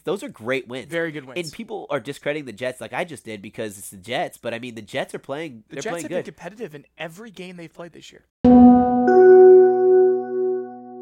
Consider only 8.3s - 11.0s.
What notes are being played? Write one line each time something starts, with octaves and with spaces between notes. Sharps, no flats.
B3
F#4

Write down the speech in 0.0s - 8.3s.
Those are great wins. Very good wins. And people are discrediting the Jets like I just did because it's the Jets. But I mean, the Jets are playing. the they're Jets playing have good. been competitive in every game they've played this year.